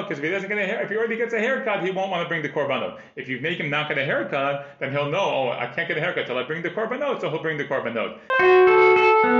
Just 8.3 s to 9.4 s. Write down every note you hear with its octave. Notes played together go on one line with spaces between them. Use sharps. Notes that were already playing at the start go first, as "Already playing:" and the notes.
Already playing: C5
F#4
A4
A4
B3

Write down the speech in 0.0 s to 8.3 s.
because if he doesn't get a hair, if he already gets a haircut, he won't want to bring the korbanot. If you make him not get a haircut, then he'll know, oh, I can't get a haircut till I bring the korbanot, so he'll bring the korbanot.